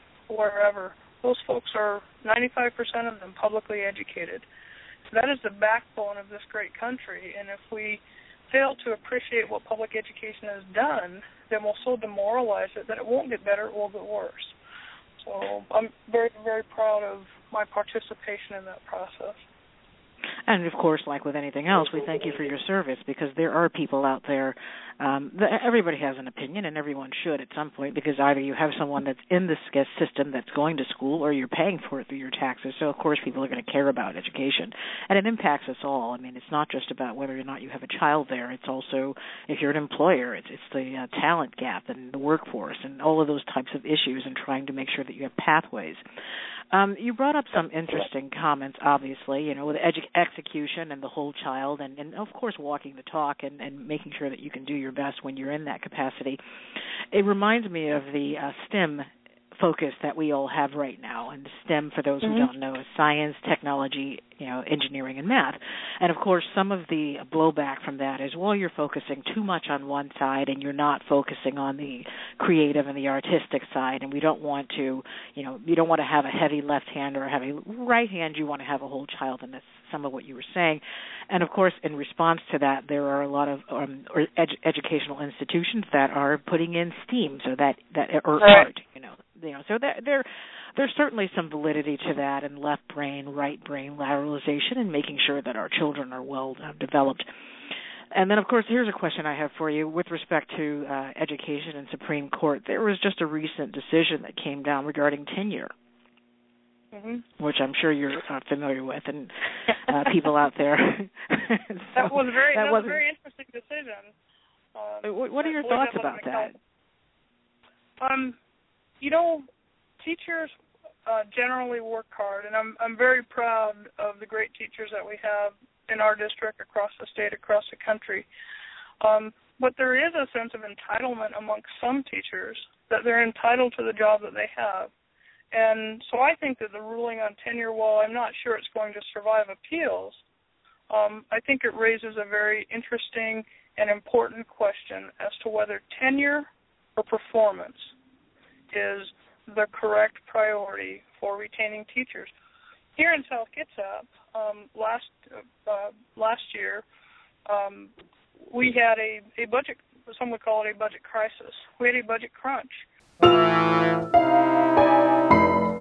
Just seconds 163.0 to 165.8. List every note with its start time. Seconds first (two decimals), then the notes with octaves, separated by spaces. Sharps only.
163.23 A2 E3 F4 E6 F7
164.14 C3 D#4 E4 F5
164.77 D5 G#5
165.30 F1 B5 C7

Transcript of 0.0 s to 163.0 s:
wherever, those folks are 95% of them publicly educated. That is the backbone of this great country, and if we fail to appreciate what public education has done, then we'll so demoralize it that it won't get better, it will get worse. So I'm very, very proud of my participation in that process. And of course, like with anything else, we thank you for your service because there are people out there. Um, that everybody has an opinion, and everyone should at some point because either you have someone that's in this system that's going to school, or you're paying for it through your taxes. So of course, people are going to care about education, and it impacts us all. I mean, it's not just about whether or not you have a child there. It's also if you're an employer, it's, it's the uh, talent gap and the workforce and all of those types of issues, and trying to make sure that you have pathways. Um, you brought up some interesting comments, obviously, you know, with edu- execution and the whole child, and, and of course walking the talk and, and making sure that you can do your best when you're in that capacity. It reminds me of the uh, STEM focus that we all have right now. And STEM, for those who Mhm. don't know, is science, technology, you know, engineering, and math. And of course, some of the blowback from that is, well, you're focusing too much on one side, and you're not focusing on the creative and the artistic side. And we don't want to, you know, you don't want to have a heavy left hand or a heavy right hand. You want to have a whole child, and that's some of what you were saying. And of course, in response to that, there are a lot of um, or ed- educational institutions that are putting in STEAM, so that that or Right. art, you know. So there, there, there's certainly some validity to that, and left brain, right brain lateralization, and making sure that our children are well uh, developed. And then, of course, here's a question I have for you with respect to uh, education and Supreme Court. There was just a recent decision that came down regarding tenure hmm which I'm sure you're uh, familiar with, and uh, people out there. that was very that that was a very interesting decision. Um, What what are your thoughts about that? Um, you know, teachers uh, generally work hard, and I'm I'm very proud of the great teachers that we have in our district, across the state, across the country. Um, but there is a sense of entitlement amongst some teachers that they're entitled to the job that they have. And so I think that the ruling on tenure, while I'm not sure it's going to survive appeals, um, I think it raises a very interesting and important question as to whether tenure or performance is the correct priority for retaining teachers. Here in South Kitsap, um, last uh, last year, um, we had a, a budget. Some would call it a budget crisis. We had a budget crunch.